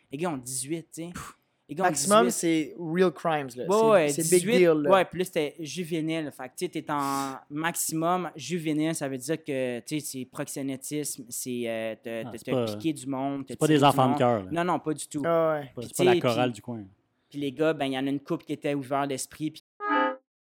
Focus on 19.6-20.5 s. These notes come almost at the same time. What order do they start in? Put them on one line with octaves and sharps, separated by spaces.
G#4 E4 D4 C4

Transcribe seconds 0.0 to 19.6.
Les gars ont 18, tu sais. Maximum, 18. c'est real crimes. là. Ouais, c'est big 18, deal. là. Ouais, puis là, c'était juvénile. Fait que, tu sais, t'es en maximum juvénile, ça veut dire que, tu sais, c'est proxénétisme, c'est euh, te, Ah, te- c'est te pas- piquer du monde. C'est pas des enfants de cœur. Non, non, pas du tout. Ah ouais. C'est pas- la chorale du coin. Puis les gars, ben, il y en a une couple qui était ouvert d'esprit puis